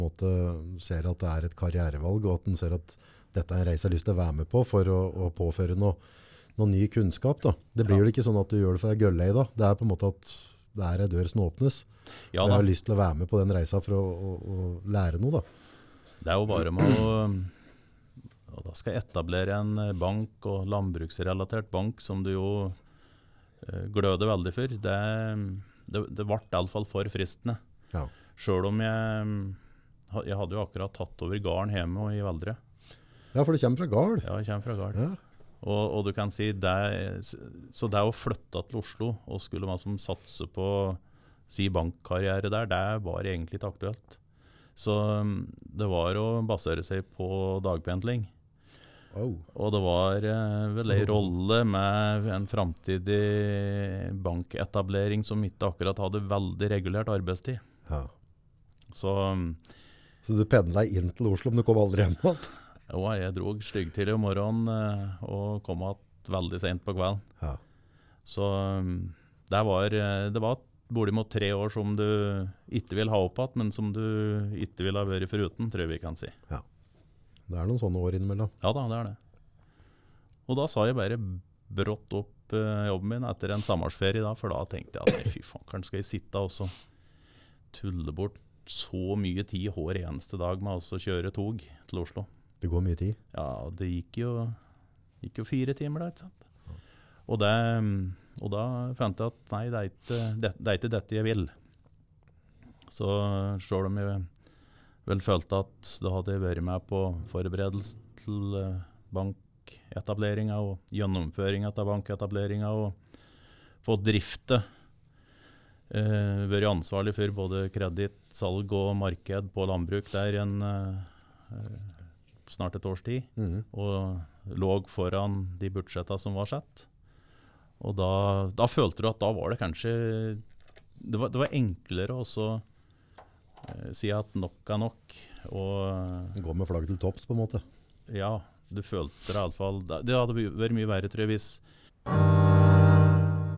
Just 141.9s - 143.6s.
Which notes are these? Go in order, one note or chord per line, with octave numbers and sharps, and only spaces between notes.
G2 D#3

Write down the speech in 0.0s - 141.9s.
måte ser at det er et karrierevalg, og at en ser at dette er en reise jeg har lyst til å være med på for å, å påføre noe, noe, ny kunnskap. Da. Det blir jo ikke sånn at du gjør det for deg gøllei da. Det er på en måte at det er ei dør som åpnes. Ja, jeg har lyst til å være med på den reisa for å, å, å lære noe. da. Det er jo bare med å og Da skal jeg etablere en bank, og landbruksrelatert bank, som du jo Eh, gløder veldig for. Det, det, det ble iallfall for fristende. Ja. Sjøl om jeg Jeg hadde jo akkurat tatt over gården hjemme i Veldre. Ja, for det kommer fra gård? Ja, det kommer fra gård. Ja. Og, og, du kan si det, Så det å flytte til Oslo og skulle liksom satse på si bankkarriere der, det var egentlig ikke aktuelt. Så det var å basere seg på dagpendling. Oh. Og det var uh, vel ei rolle med en framtidig banketablering som ikke akkurat hadde veldig regulert arbeidstid. Ja. Så, Så du pendla inn til Oslo, men du kom aldri hjem igjen? Jo, jeg dro styggtidlig om morgenen eh, og kom igjen veldig sent på kvelden. Ja. Så det var, eh, det var bortimot tre år som du ikke vil ha opp igjen, men som du ikke ville ha vært foruten, tror jeg vi kan si. Ja. Det er noen sånne år innimellom. Ja da, det er det. Og da sa jeg bare brått opp uh, jobben min etter en sommerferie, da, for da tenkte jeg at nei, fy faen, skal jeg sitte og så tulle bort så mye tid hver eneste dag med å kjøre tog til Oslo. Det går mye tid? Ja, det gikk jo, gikk jo fire timer da, ikke sant. Og, det, og, da fant jeg at nei, det er, ikke, det, det er ikke dette jeg vil. Så sjøl om jeg vel følte at da hadde jeg vært med på forberedelse til eh, banketableringa og gjennomføringa av banketableringa og fått drifte. Eh, vært ansvarlig for både kreditt, salg og marked på landbruk der en eh, snart et års tid. Mm. Og lå foran de budsjetta som var satt. Og da, da, følte du at da var det kanskje Det var, det var enklere Eh, si at nok er nok. Og Gå med flagget til topps, på en måte? Ja, du følte det iallfall Det hadde vært mye verre, tror jeg, hvis